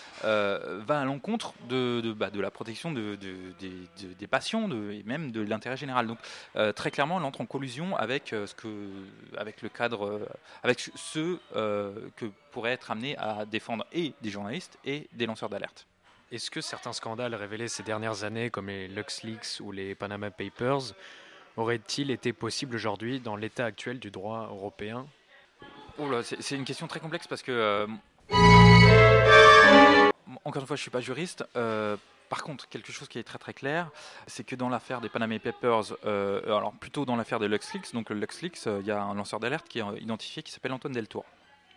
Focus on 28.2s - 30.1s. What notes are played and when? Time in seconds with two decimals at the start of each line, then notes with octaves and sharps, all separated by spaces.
28.33 A#1 F2 G#4 B5 C#7
28.86 A4 C5 C#5 E5
29.23 A4 C#5 D#5 D6 G6 A6
29.66 G#3 C#4 D4 B4 D5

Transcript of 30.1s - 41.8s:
encore une fois, je suis pas juriste. euh, par contre, quelque chose qui est très très clair, c'est que dans l'affaire des Panama Papers, euh, alors plutôt dans l'affaire de LuxLeaks, donc le LuxLeaks, euh, il y a un lanceur d'alerte qui est identifié qui s'appelle Antoine Deltour.